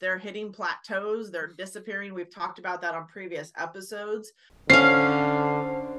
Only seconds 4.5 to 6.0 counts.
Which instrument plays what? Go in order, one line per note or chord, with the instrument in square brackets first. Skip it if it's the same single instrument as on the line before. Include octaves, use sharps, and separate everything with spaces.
[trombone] D3 [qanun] C#4 F5 [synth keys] C5 [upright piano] C7